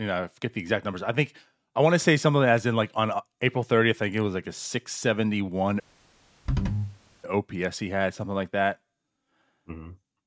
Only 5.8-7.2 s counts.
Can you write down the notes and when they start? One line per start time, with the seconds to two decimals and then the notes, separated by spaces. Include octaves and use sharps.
6.48 C#3
6.57 G2
6.65 G#2